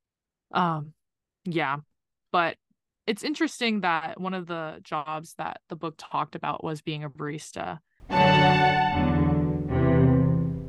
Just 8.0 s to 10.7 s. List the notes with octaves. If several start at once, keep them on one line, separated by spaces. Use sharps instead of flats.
F#2 D3 F#3 F#5 A5
E2 D3 F#3
E2 C3 E3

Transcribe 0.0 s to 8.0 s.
Um, yeah, but it's interesting that one of the jobs that the book talked about was being a barista